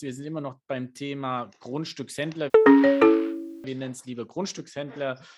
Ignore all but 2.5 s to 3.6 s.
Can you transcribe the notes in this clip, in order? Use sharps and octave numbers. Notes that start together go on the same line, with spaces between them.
A4
C#4 G#4
C#5
E4 A4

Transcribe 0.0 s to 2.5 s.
Wir sind immer noch beim Thema Grundstückshändler.